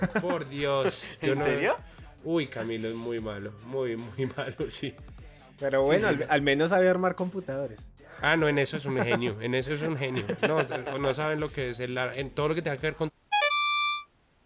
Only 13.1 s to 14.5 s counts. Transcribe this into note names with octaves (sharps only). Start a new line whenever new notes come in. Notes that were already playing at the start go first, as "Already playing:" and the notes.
G#5
D5
D6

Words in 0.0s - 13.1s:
por Dios. Yo ¿En no- serio? Uy, Camilo es muy malo, muy, muy malo, sí. Pero bueno, al, al menos sabe armar computadores. Ah, no, en eso es un genio, en eso es un genio. No, no saben lo que es el, en todo lo que tenga que ver con